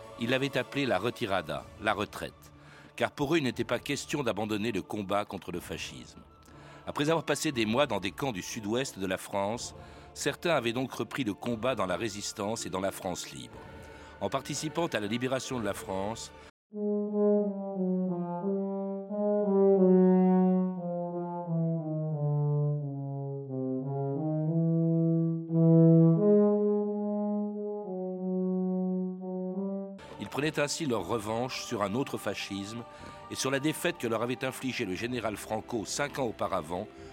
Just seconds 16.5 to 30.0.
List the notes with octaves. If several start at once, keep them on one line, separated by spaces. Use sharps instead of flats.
G#3
G#3
G3
F#3
F3
G3
G#3
G3
F#3
F3
F3
E3
D#3
D3
C#3
C3
C#3
D#3
E3
E3
G#3
G#3
G#3
G#3
F#3
F#3
F#3
G3